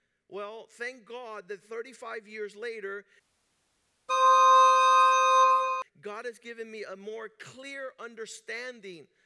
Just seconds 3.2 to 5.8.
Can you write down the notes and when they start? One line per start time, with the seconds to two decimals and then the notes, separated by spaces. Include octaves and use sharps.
4.10 C5 D#6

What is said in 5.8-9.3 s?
God has given me a more clear understanding